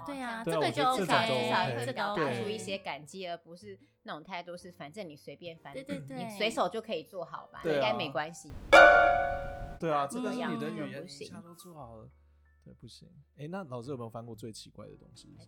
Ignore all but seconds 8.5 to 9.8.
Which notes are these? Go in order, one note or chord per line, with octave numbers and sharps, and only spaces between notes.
C#5 D5 F5 F#5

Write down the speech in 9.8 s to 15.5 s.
对啊，这个是你的语言，一下都做好了，对，不行。哎，那老师有没有翻过最奇怪的东西？